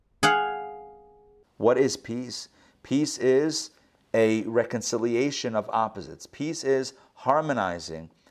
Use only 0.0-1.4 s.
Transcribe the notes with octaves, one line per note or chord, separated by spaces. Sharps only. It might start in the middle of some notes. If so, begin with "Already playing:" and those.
G#4 F5 F#5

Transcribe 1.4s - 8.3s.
What is peace? Peace is a reconciliation of opposites. Peace is harmonizing